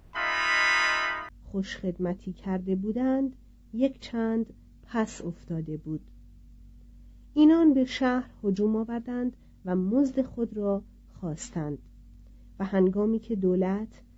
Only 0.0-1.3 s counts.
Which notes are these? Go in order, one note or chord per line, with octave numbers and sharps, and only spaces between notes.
G#3 A#3 D#4 F4 E5 B5